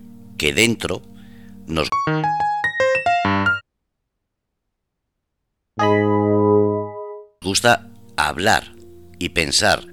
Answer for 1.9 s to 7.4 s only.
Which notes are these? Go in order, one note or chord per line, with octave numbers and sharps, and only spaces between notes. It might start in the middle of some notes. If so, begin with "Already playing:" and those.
C#6
D#3
G#5
G#5
A#6
C5
E7
F5
G2
F6
G#2 G#4 D#5 B5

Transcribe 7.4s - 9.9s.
gusta hablar y pensar